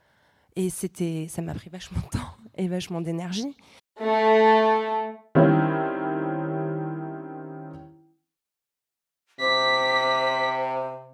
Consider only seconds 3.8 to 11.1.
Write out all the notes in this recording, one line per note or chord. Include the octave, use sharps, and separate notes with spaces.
A3
D#3 G3 C4 C#4 E4
C3 C5 D6 B6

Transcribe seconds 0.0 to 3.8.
Et c'était, ça m'a pris vachement de temps et vachement d'énergie,